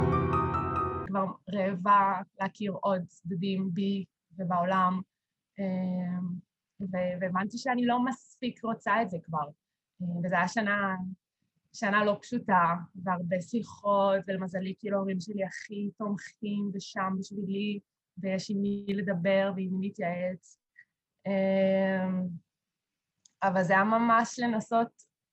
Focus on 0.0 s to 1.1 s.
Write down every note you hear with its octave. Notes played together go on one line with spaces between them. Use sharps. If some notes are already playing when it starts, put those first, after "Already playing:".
Already playing: F#1 E2 C3 C#6
D6
D#6
E6
D#6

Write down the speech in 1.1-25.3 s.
כבר רעבה להכיר עוד צדדים בי ובעולם, אמ, והבנתי שאני לא מספיק רוצה את זה כבר. וזו הייתה שנה, שנה לא פשוטה, והרבה שיחות, ולמזלי כאילו ההורים שלי הכי תומכים ושם בשבילי, ויש עם מי לדבר ועם מי להתייעץ. אמ, אבל זה היה ממש לנסות